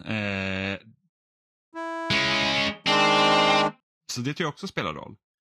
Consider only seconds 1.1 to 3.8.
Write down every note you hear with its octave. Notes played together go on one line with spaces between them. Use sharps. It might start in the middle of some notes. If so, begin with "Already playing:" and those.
E4
G#3 C#4
D#3 G#3 C4 D4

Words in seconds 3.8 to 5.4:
så det tror jag också spelar roll.